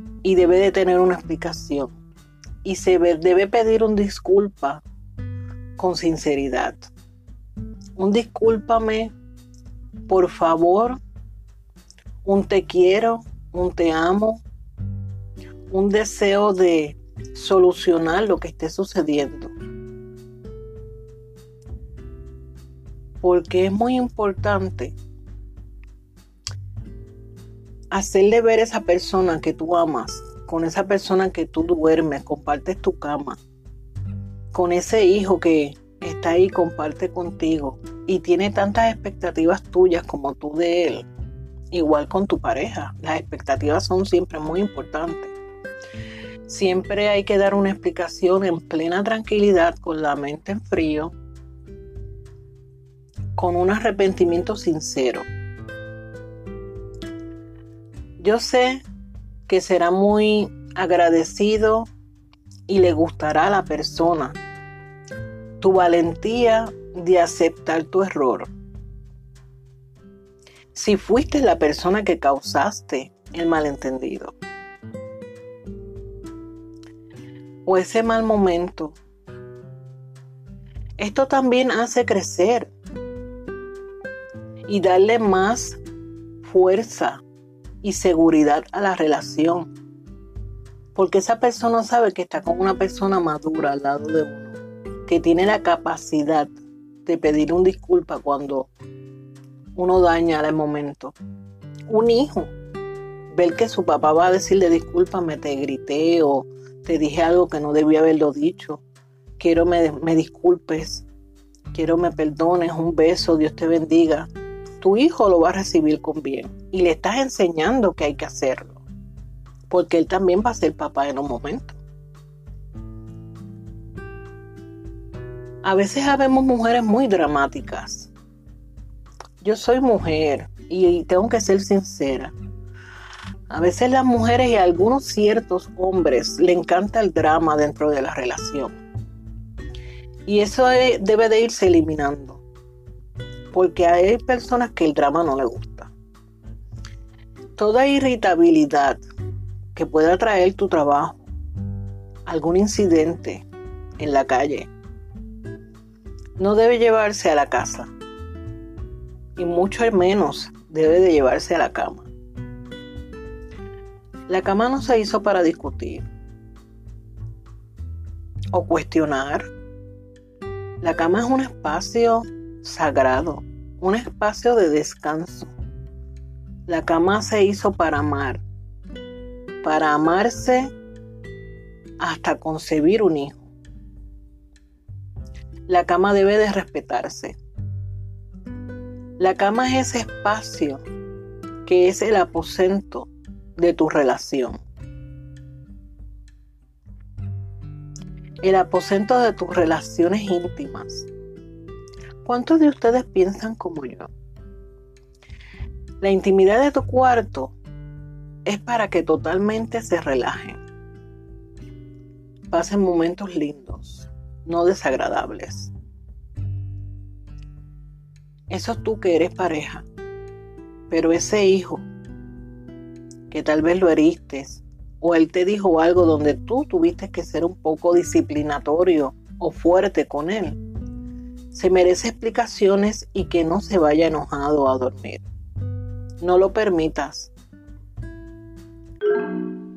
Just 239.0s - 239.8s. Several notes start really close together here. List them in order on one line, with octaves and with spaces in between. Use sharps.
G#4 F#4 F#3 B3 D#4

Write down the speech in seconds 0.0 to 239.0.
y debe de tener una explicación. Y se debe pedir un disculpa con sinceridad. Un discúlpame, por favor, un te quiero, un te amo, un deseo de solucionar lo que esté sucediendo. Porque es muy importante hacerle ver a esa persona que tú amas, con esa persona que tú duermes, compartes tu cama, con ese hijo que está ahí, comparte contigo y tiene tantas expectativas tuyas como tú de él igual con tu pareja. Las expectativas son siempre muy importantes. Siempre hay que dar una explicación en plena tranquilidad, con la mente en frío, con un arrepentimiento sincero. Yo sé que será muy agradecido y le gustará a la persona tu valentía de aceptar tu error si fuiste la persona que causaste el malentendido. O ese mal momento. Esto también hace crecer y darle más fuerza y seguridad a la relación. Porque esa persona sabe que está con una persona madura al lado de uno, que tiene la capacidad de pedir un disculpa cuando uno daña al momento. Un hijo, ver que su papá va a decirle discúlpame, te grité o te dije algo que no debía haberlo dicho. Quiero me, me disculpes, quiero me perdones, un beso, Dios te bendiga. Tu hijo lo va a recibir con bien y le estás enseñando que hay que hacerlo, porque él también va a ser papá en un momento. A veces habemos mujeres muy dramáticas yo soy mujer y tengo que ser sincera. A veces las mujeres y algunos ciertos hombres le encanta el drama dentro de la relación. Y eso debe de irse eliminando. Porque hay personas que el drama no le gusta. Toda irritabilidad que pueda traer tu trabajo, algún incidente en la calle, no debe llevarse a la casa. Y mucho menos debe de llevarse a la cama. La cama no se hizo para discutir o cuestionar. La cama es un espacio sagrado, un espacio de descanso. La cama se hizo para amar, para amarse hasta concebir un hijo. La cama debe de respetarse. La cama es ese espacio que es el aposento de tu relación. El aposento de tus relaciones íntimas. ¿Cuántos de ustedes piensan como yo? La intimidad de tu cuarto es para que totalmente se relajen. Pasen momentos lindos, no desagradables. Eso es tú que eres pareja. Pero ese hijo que tal vez lo heriste o él te dijo algo donde tú tuviste que ser un poco disciplinatorio o fuerte con él, se merece explicaciones y que no se vaya enojado a dormir. No lo permitas.